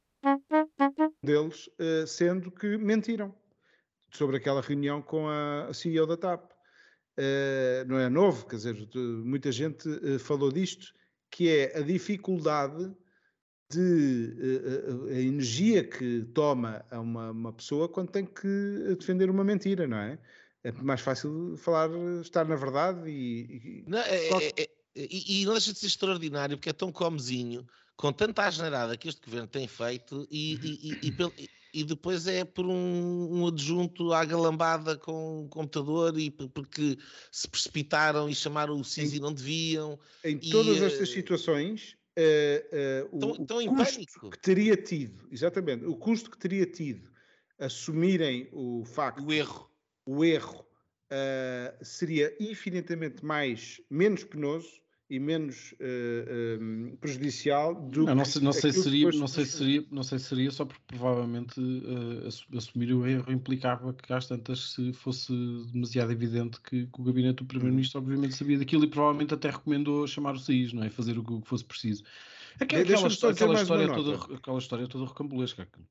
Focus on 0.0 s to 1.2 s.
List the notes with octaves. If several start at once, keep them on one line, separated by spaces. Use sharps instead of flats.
C#4
D#4
C#4
D#4